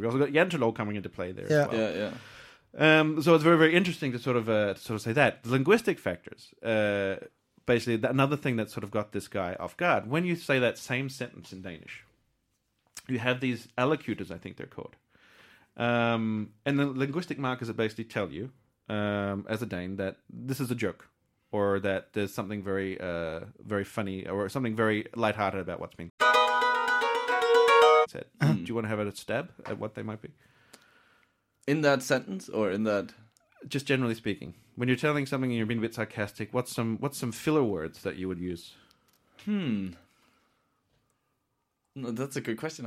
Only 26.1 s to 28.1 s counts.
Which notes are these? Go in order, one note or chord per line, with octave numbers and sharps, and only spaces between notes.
B3 E4 G#4 B4 D#5
B4 D#5
B4
B4
A#4
B4
A#4 C#5
B4
A#3 D#4 F#4 B4
A#4
B4
A#4 C#5
D#5 F#5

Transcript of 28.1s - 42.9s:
said. Do you want to have a stab at what they might be? In that sentence or in that just generally speaking, when you're telling something and you're being a bit sarcastic, what's some what's some filler words that you would use? Hmm. No, that's a good question.